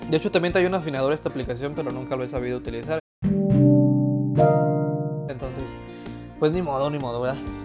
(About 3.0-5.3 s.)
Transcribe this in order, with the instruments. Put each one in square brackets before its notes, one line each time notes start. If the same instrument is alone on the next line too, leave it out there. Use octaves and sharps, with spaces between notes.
[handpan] D#3 G3 A3
C3 G3 C#4 D4
D3 E3 F4 A#4 D#5 F5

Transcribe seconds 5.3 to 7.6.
Entonces, pues ni modo, ni modo, ¿verdad?